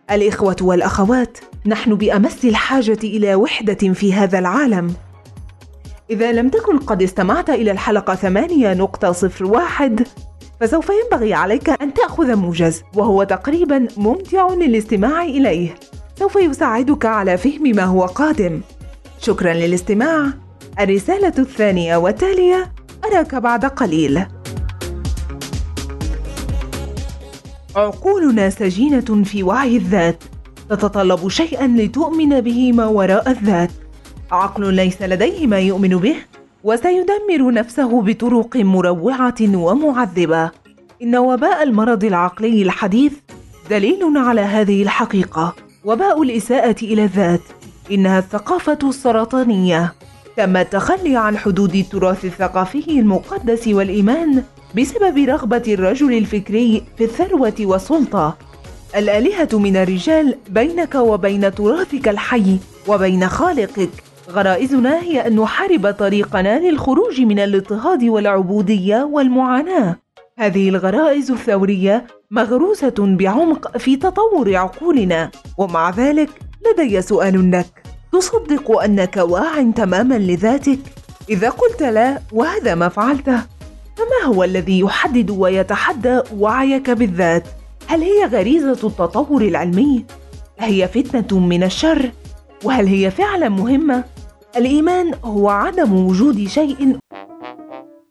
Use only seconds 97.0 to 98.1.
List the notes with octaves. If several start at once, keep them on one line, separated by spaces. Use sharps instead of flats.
G2 D#4 F4
E4
B2 D#4 F4
D#4
C3 D4 E4